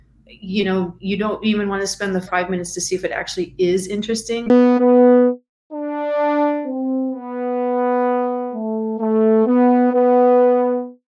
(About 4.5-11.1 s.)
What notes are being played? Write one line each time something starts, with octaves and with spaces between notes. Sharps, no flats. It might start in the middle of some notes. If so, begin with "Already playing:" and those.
Already playing: B3
B3
D4
C4
B3
A3
A3
B3
B3